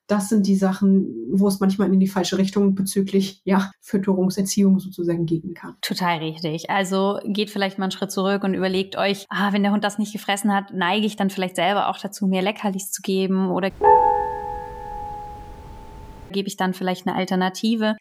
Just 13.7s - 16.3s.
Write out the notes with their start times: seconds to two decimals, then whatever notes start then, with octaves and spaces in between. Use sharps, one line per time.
13.81 G#4 B4 G#5 A5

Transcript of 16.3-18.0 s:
gebe ich dann vielleicht eine Alternative.